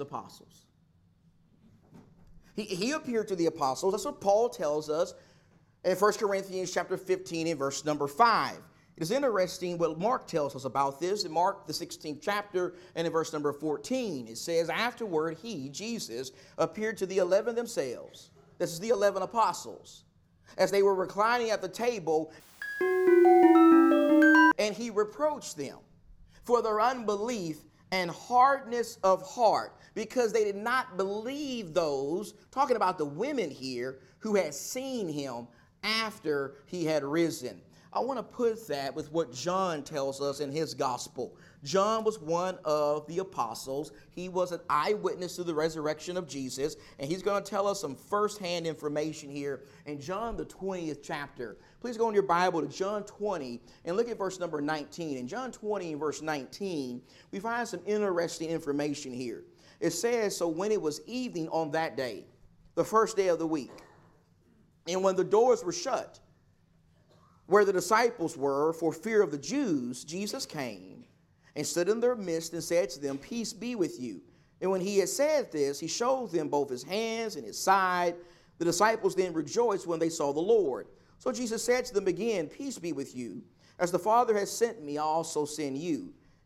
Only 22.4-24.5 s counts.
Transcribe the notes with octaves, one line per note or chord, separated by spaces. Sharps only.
G#6
F#4
F4
F#5
E4
E6
C#4
D5
D#4
G6
B5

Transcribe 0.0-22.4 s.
apostles. He, he appeared to the apostles. That's what Paul tells us in 1 Corinthians chapter 15 and verse number 5. It is interesting what Mark tells us about this in Mark, the 16th chapter, and in verse number 14. It says, Afterward, he, Jesus, appeared to the eleven themselves. This is the eleven apostles, as they were reclining at the table,